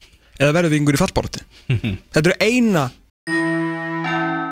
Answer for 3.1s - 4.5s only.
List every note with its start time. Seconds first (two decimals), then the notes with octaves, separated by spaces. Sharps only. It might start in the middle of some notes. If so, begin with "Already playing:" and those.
3.27 E3 A#6
4.04 C#4 E4 G5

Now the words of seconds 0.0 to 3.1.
Eða verður vikingur í fallbárati Þetta eru eina